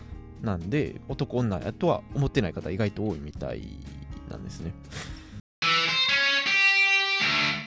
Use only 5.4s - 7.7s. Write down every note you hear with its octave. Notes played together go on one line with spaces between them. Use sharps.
E3
C5
C#4
G4
D2